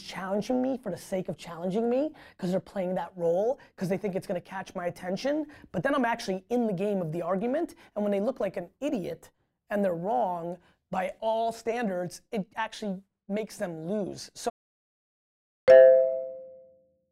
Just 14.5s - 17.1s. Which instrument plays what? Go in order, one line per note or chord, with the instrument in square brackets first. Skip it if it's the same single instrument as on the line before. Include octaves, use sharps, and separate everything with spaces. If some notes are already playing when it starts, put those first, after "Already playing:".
[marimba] C5 E5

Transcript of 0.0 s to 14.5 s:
challenging me for the sake of challenging me because they're playing that role because they think it's gonna catch my attention. But then I'm actually in the game of the argument and when they look like an idiot and they're wrong by all standards, it actually makes them lose. So